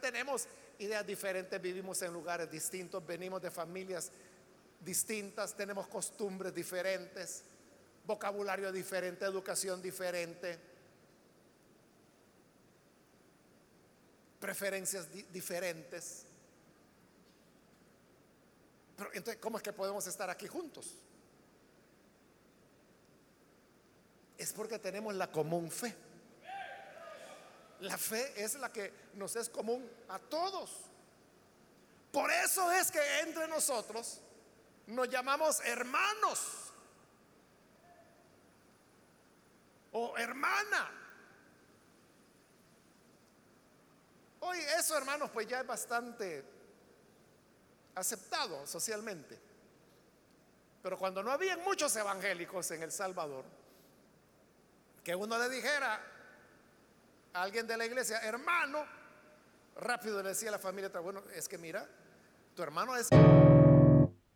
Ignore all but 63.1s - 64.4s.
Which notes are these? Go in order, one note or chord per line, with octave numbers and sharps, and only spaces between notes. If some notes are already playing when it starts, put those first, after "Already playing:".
E2 B2 D3 E4 C#5 D#5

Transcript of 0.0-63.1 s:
tenemos ideas diferentes, vivimos en lugares distintos, venimos de familias distintas, tenemos costumbres diferentes, vocabulario diferente, educación diferente. preferencias diferentes. Pero entonces, ¿cómo es que podemos estar aquí juntos? Es porque tenemos la común fe. La fe es la que nos es común a todos. Por eso es que entre nosotros nos llamamos hermanos o hermana. Hoy eso, hermanos, pues ya es bastante aceptado socialmente. Pero cuando no habían muchos evangélicos en El Salvador, que uno le dijera a alguien de la iglesia, hermano, rápido le decía a la familia, bueno, es que mira, tu hermano es